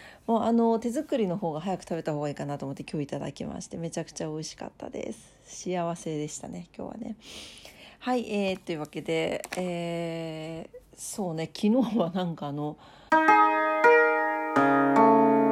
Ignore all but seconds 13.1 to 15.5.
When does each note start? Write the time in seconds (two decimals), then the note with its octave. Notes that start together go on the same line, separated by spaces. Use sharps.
13.12 D#4
13.28 G#4
13.84 A#4
14.56 C#3
14.96 A3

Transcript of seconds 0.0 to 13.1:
もうあの手作りの方が早く食べた方がいいかなと思って今日いただきましてめちゃくちゃ美味しかったです。幸せでしたね今日はね。はい、えー、というわけで、えー、そうね昨日はなんかあの